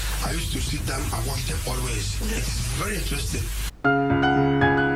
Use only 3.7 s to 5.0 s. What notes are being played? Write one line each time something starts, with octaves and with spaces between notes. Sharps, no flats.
C#3 F5 F6
C#2
F#5 F#6
C#3
C#2 G#5 G#6
F#6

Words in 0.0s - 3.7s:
I used to sit down and watch them always. It's very interesting.